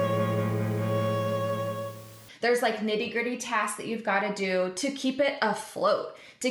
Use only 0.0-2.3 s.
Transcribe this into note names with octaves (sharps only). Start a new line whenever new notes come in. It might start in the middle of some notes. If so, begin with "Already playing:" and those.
Already playing: A2 F3 G#3 C#5
C#5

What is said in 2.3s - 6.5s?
There's like nitty gritty tasks that you've got to do to keep it afloat, to